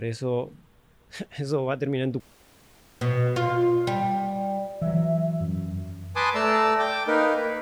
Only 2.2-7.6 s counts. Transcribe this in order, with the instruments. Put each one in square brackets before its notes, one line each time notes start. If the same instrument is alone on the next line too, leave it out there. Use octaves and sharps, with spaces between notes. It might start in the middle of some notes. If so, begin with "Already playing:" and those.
[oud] B2
F4
G3
[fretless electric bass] E3 F#3 [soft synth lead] E5
[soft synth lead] F#2
[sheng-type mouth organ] B4 G#5 A5 C6 D6 D#6
A3 D5 A5 A#5 E6
G5 D6
A#3 D#4 A#4 B4
B4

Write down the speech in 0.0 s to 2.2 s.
eso, eso va a terminar en tu